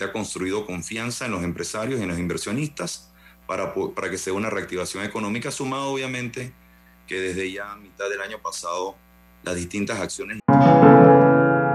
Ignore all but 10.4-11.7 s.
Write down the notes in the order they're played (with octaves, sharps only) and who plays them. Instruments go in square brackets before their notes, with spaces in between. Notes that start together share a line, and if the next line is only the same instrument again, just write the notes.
[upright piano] C#3
E3
C#3 A4
E3